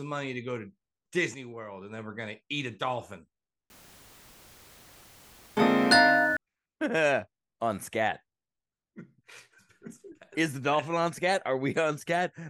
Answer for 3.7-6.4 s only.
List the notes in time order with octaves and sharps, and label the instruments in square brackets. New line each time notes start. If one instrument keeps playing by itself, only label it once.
[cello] D3 C4 [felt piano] G#3 A#3 F4 [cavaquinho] A4 D#6
[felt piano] D#4 [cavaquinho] F5 A#5 B5 [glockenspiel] F#6 A6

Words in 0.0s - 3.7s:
money to go to Disney World, and then we're gonna eat a dolphin.